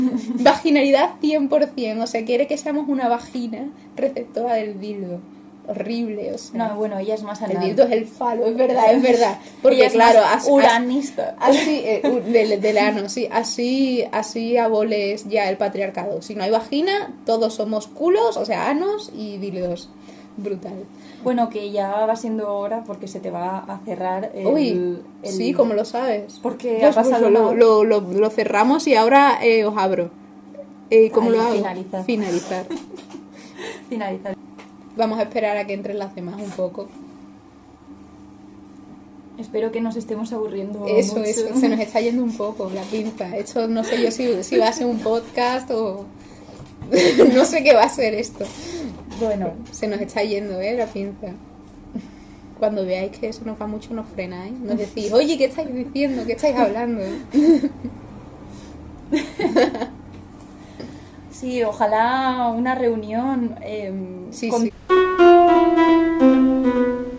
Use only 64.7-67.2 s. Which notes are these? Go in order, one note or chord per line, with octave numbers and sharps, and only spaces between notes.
F#4
F4
E4
E4
C4
B3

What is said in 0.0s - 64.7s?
Vaginalidad 100%, o sea, quiere que seamos una vagina receptora del dildo. Horrible, o sea. No, bueno, ella es más el es el falo, es verdad, es verdad. Porque es claro, más as- as- uranista. Así, eh, del, del ano, sí, así, así aboles ya el patriarcado. Si no hay vagina, todos somos culos, o sea, anos y dildos. Brutal. Bueno, que ya va siendo hora porque se te va a cerrar el... Uy, el- sí, como lo sabes. Porque Pues, ha pasado pues, lo, lo, lo, lo cerramos y ahora eh, os abro. Eh, ¿Cómo lo hago? finalizar. Finalizar. Finalizar. Vamos a esperar a que entre las demás un poco. Espero que nos estemos aburriendo Eso, mucho. eso, se nos está yendo un poco la pinza. Esto no sé yo si, si va a ser un podcast o... no sé qué va a ser esto. Bueno, Se nos está yendo, ¿eh? La pinza. Cuando veáis que eso nos va mucho, nos frenáis. Nos decís, oye, ¿qué estáis diciendo? ¿Qué estáis hablando? sí, ojalá una reunión em, Sí, con sí.